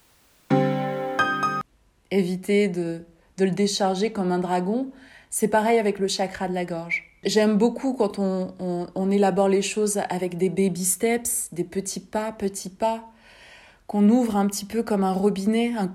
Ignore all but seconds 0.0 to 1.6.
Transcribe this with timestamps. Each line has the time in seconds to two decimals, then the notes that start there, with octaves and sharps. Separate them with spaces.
0.50 D3 G3 C4
1.19 D#6 G6
1.43 D#6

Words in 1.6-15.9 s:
éviter de, de le décharger comme un dragon. C'est pareil avec le chakra de la gorge. J'aime beaucoup quand on, on, élabore les choses avec des baby steps, des petits pas, petits pas, qu'on ouvre un petit peu comme un robinet.